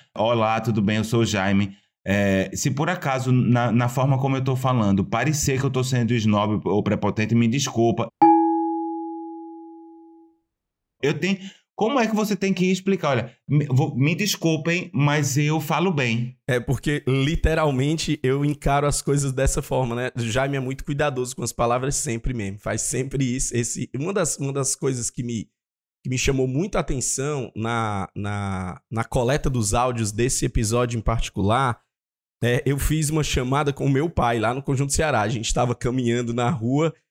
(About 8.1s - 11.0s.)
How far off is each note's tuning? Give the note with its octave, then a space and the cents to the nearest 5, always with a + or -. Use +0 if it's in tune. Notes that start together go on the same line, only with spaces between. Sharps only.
E4 +0 G#5 +0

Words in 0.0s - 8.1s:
olá, tudo bem? Eu sou o Jaime. É, se por acaso, na, na forma como eu tô falando, parecer que eu tô sendo snob ou prepotente, me desculpa.